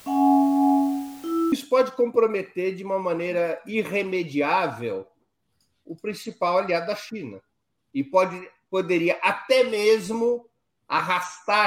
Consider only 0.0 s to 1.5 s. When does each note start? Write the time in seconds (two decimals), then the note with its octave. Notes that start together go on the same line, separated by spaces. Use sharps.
0.06 C#4 E5 F#5 G#5
1.24 E4 E6